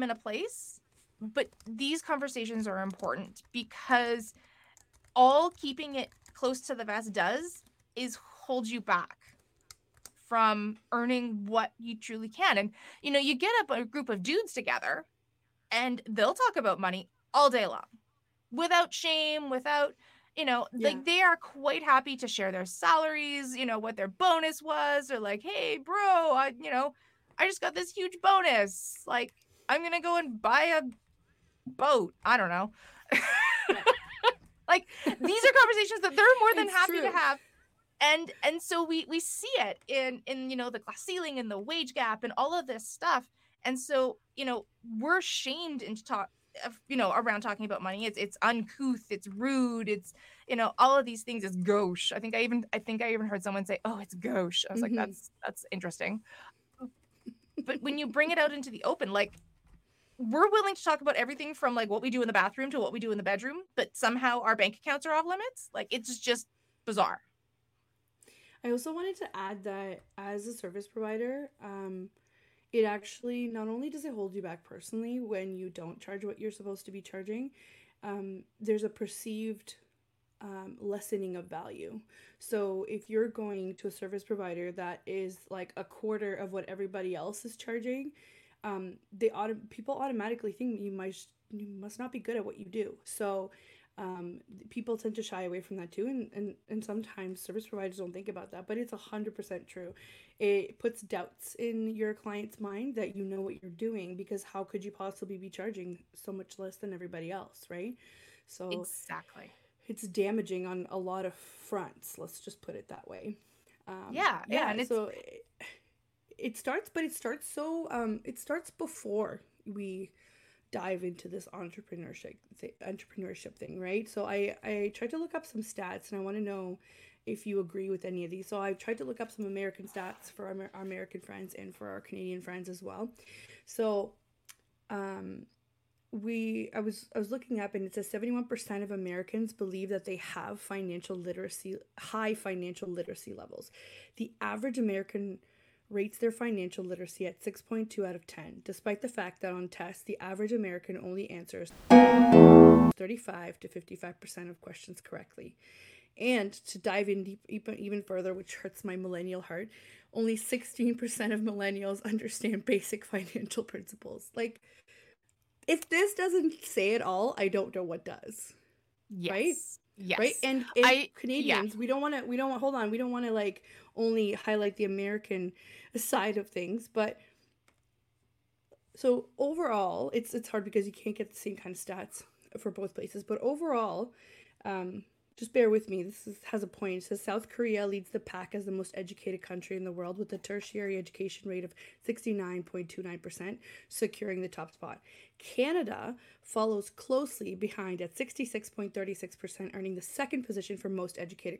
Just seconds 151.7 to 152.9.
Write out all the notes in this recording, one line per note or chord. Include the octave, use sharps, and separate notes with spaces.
A#3 B3 G#5
E2 A3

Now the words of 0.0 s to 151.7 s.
and a place, but these conversations are important because all keeping it close to the vest does is hold you back from earning what you truly can. And you know, you get up a group of dudes together and they'll talk about money all day long without shame, without, you know, yeah. like they are quite happy to share their salaries, you know, what their bonus was, or like, hey, bro, I, you know, I just got this huge bonus. Like, I'm going to go and buy a boat. I don't know. like, these are conversations that they're more than it's happy true. to have and and so we we see it in in you know the glass ceiling and the wage gap and all of this stuff and so, you know, we're shamed into talk you know around talking about money. It's it's uncouth it's rude it's you know all of these things is gauche. I think i even i think i even heard someone say oh it's gauche. I was mm-hmm. like that's that's interesting. But when you bring it out into the open like we're willing to talk about everything from like what we do in the bathroom to what we do in the bedroom but somehow our bank accounts are off limits. Like it's just bizarre. I also wanted to add that as a service provider um it actually not only does it hold you back personally when you don't charge what you're supposed to be charging, um, there's a perceived um, lessening of value. So if you're going to a service provider that is like a quarter of what everybody else is charging, um, they auto- people automatically think you might you must not be good at what you do. So um, people tend to shy away from that too and, and and sometimes service providers don't think about that but it's 100% true. It puts doubts in your client's mind that you know what you're doing because how could you possibly be charging so much less than everybody else right? So exactly. it's damaging on a lot of fronts let's just put it that way. Um, yeah yeah, and so it, it starts but it starts so um it starts before we dive into this entrepreneurship entrepreneurship thing, right? So I I tried to look up some stats and I want to know if you agree with any of these. So I tried to look up some American stats for our, our American friends and for our Canadian friends as well. So um we I was I was looking up and it says 71% of Americans believe that they have financial literacy high financial literacy levels. The average American rates their financial literacy at 6.2 out of 10, despite the fact that on tests, the average American only answers